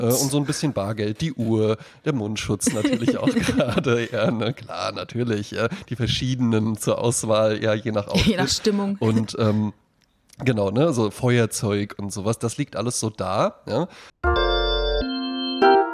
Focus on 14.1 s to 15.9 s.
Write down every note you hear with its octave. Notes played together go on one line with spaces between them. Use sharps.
D2 A#3 F4
F#1 A4 C5 D5
C4
E4 G4 A#4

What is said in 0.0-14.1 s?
Äh, und so ein bisschen Bargeld, die Uhr, der Mundschutz natürlich auch gerade, ja, ne, klar, natürlich, ja, die verschiedenen zur Auswahl, ja, je nach Outfit. Je nach Stimmung. Und ähm, genau, ne, so Feuerzeug und sowas, das liegt alles so da, ja.